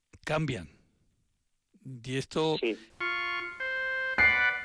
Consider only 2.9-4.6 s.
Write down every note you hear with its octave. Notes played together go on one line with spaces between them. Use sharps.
F4 C#6
C5
B4 D5 F#5 C7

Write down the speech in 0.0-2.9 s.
cambian. Y esto sí.